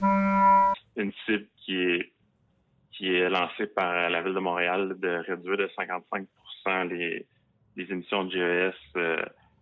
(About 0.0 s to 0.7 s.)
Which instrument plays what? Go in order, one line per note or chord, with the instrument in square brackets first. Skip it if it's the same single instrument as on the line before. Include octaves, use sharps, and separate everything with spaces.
[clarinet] G3